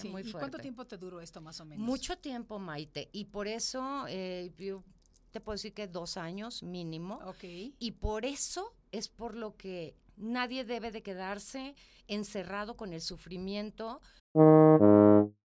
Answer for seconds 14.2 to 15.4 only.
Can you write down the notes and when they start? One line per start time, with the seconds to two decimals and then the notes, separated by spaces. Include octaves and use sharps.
14.36 D#3
14.80 G#2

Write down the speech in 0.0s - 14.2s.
Sí, muy ¿Y fuerte. cuánto tiempo te duró esto más o menos? Mucho tiempo, Maite. Y por eso, eh, yo te puedo decir que dos años mínimo. Ok. Y por eso es por lo que nadie debe de quedarse encerrado con el sufrimiento,